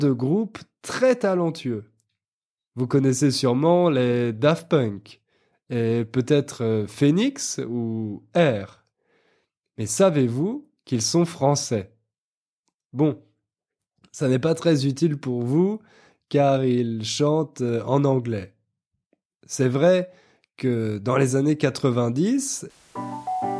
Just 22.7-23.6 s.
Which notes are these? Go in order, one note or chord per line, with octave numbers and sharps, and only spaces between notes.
B2 G3 D4 G4 B5
A5
F#5
B2 G3 D4 G4 G5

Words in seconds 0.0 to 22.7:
de groupes très talentueux. Vous connaissez sûrement les Daft Punk et peut-être euh, Phoenix ou Air. Mais savez-vous qu'ils sont français? Bon, ça n'est pas très utile pour vous car ils chantent euh, en anglais. C'est vrai que dans les années 90